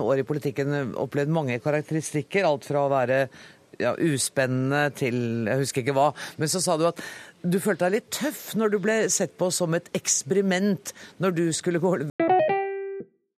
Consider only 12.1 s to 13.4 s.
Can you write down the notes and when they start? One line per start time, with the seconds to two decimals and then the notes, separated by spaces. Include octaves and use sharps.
12.20 E4
12.29 F#4
12.39 D#5
12.49 G4